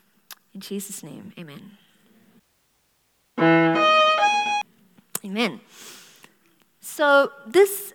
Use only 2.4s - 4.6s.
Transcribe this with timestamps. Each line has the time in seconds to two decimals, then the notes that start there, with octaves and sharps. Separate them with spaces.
3.39 E3
3.79 D#5
4.21 G#5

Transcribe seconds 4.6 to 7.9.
Amen. So, this.